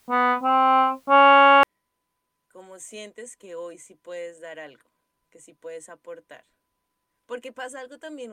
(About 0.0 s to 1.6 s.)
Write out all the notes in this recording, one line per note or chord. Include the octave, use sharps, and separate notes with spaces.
B3
C4
C#4